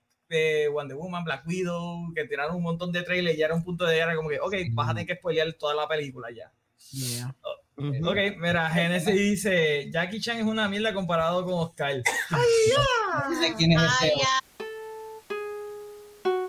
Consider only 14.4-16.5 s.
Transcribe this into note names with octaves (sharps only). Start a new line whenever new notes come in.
A4
G#4
F#4